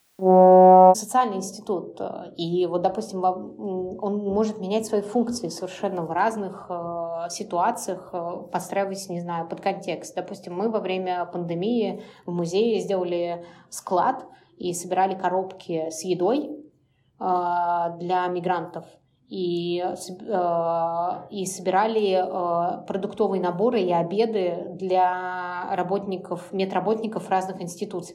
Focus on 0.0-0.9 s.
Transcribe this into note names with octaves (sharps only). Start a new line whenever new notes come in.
F#3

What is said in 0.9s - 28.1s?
социальный институт. И вот, допустим, он может менять свои функции совершенно в разных а, ситуациях, подстраиваясь, не знаю, под контекст. Допустим, мы во время пандемии в музее сделали склад и собирали коробки с едой для мигрантов– и, э, и собирали э, продуктовые наборы и обеды для работников, медработников разных институций,